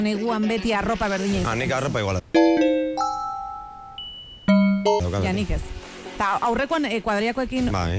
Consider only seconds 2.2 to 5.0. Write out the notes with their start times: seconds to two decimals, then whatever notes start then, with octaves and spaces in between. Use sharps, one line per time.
2.34 E4 B4 D5 F5 A5
2.57 D#4 C5
2.97 G5 G#5 E6
3.98 F#7
4.48 G3 D#5 C#7
4.85 G#4 D#5 A5 A#5